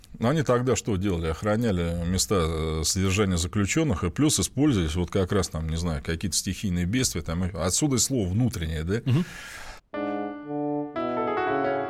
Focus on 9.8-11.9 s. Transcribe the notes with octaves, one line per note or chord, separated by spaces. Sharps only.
G#2 D4
D3
B2 E4
A4
G#4
F#4
C#3 E4
C#4